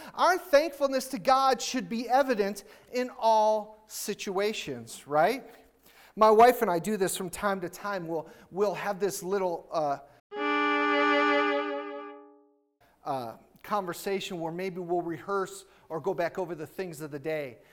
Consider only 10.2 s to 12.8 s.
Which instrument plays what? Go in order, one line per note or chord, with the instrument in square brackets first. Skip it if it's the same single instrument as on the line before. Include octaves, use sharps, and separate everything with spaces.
[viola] D4 G#4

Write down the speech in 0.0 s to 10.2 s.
Our thankfulness to God should be evident in all situations, right? My wife and I do this from time to time. We'll, we'll have this little uh,